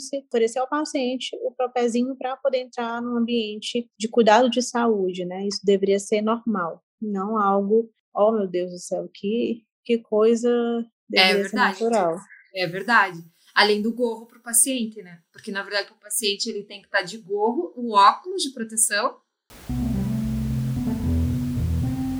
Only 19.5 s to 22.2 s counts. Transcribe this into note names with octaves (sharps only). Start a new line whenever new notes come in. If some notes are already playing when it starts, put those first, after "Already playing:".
C2 B3
A3
C3 G3
A3
C2
C3
F#1 B3
A3
B3
E2 B2
F#1
E2 B2
F#1 C4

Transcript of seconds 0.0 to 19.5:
se oferecer ao paciente o propézinho para poder entrar no ambiente de cuidado de saúde, né? Isso deveria ser normal, não algo, oh meu Deus do céu, que, que coisa é ser natural. É verdade. Além do gorro para o paciente, né? Porque, na verdade, para o paciente ele tem que estar tá de gorro, o óculos de proteção